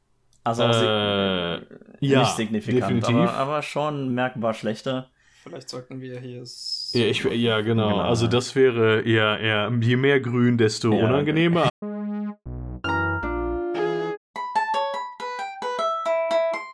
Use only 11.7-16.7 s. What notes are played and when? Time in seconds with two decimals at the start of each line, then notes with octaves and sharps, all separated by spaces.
11.82 G#3
12.46 B1
12.84 F#2 E3 A#5 F6
13.23 A#1 D4 F4
13.74 E3 G#4
14.36 B5
14.55 A5
14.74 C#5
14.94 B5
15.20 B4
15.39 G5
15.62 B4
15.79 E5
16.06 E4
16.31 E4
16.54 C6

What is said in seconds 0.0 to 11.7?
Also äh, ja, nicht signifikant, aber, aber, schon merkbar schlechter. Vielleicht sollten wir hier. Ja, ich, ja genau. genau. Also das wäre ja, ja, je mehr Grün, desto ja, unangenehmer, okay.